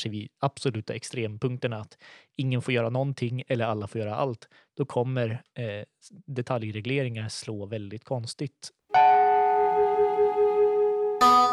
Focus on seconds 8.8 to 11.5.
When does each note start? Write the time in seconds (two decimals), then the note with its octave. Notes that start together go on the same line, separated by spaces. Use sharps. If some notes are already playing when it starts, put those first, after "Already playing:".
8.94 G#4 F#5 A5
11.21 B3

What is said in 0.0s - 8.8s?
sig vid absoluta extrempunkterna att ingen får göra någonting eller alla får göra allt, då kommer eh, detaljregleringar slå väldigt konstigt